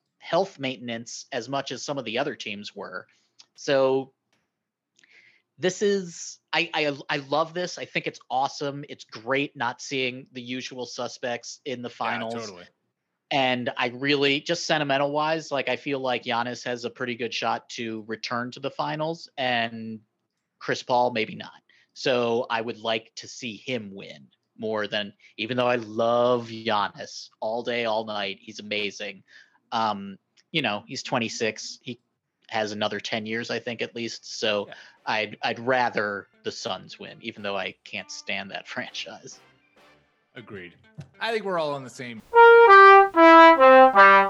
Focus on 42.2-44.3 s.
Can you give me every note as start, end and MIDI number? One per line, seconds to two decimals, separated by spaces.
42.34 42.67 70
42.68 42.99 67
43.16 43.50 64
43.58 43.84 60
43.95 44.20 55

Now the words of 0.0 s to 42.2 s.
health maintenance as much as some of the other teams were. So this is I, I I love this. I think it's awesome. It's great not seeing the usual suspects in the finals. yeah, totally And I really just sentimental wise, like I feel like Giannis has a pretty good shot to return to the finals and Chris Paul maybe not. So I would like to see him win more than even though I love Giannis all day, all night. He's amazing. Um, you know, he's 26. He has another 10 years, I think, at least. So Yeah. I'd I'd rather the Suns win, even though I can't stand that franchise. Agreed. I think we're all on the same